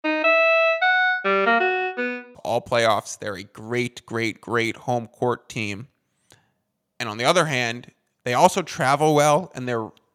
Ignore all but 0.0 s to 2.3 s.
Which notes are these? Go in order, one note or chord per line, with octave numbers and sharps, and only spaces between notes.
D#4
E5
F#5
G3
A#3
F#4
B3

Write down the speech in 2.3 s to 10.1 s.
all playoffs. They're a great, great, great home court team. And on the other hand, they also travel well and they're